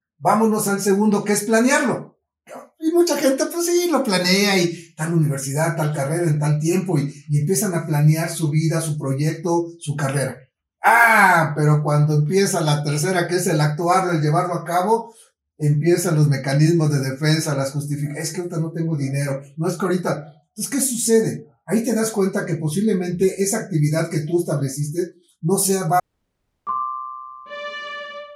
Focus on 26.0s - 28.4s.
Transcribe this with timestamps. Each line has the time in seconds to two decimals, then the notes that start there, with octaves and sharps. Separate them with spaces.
26.67 C6 D6
27.50 D5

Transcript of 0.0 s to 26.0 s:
Vámonos al segundo, que es planearlo. Y mucha gente, pues sí, lo planea y tal universidad, tal carrera en tal tiempo y, empiezan a planear su vida, su proyecto, su carrera. Ah, pero cuando empieza la tercera, que es el actuarlo, el llevarlo a cabo, empiezan los mecanismos de defensa, las justificaciones. Es que ahorita no tengo dinero. No es que ahorita. Entonces, ¿qué sucede? Ahí te das cuenta que posiblemente esa actividad que tú estableciste no, sea,